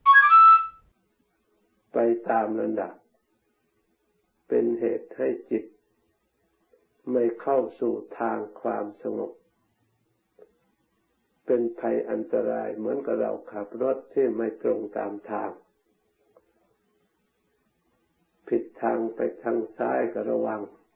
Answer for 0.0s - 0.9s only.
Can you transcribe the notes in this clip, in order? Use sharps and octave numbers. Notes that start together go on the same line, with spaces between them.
C#6
G#6
D6
E6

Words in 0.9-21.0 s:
ไปตามระดับเป็นเหตุให้จิตไม่เข้าสู่ทางความสงบเป็นภัยอันตรายเหมือนกับเราขับรถที่ไม่ตรงตามทางผิด ทางไปทางซ้ายก็ระวัง